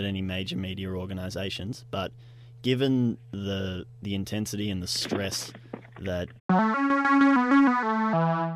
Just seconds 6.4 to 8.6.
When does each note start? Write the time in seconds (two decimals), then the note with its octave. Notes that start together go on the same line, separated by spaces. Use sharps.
6.49 F#3
6.59 A3
6.74 C#4
6.90 C#4
7.05 C#4
7.21 C#4
7.36 B3
7.51 C#4
7.67 B3
7.83 A3
8.13 E3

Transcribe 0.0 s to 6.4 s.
at any major media organizations, but given the the intensity and the stress that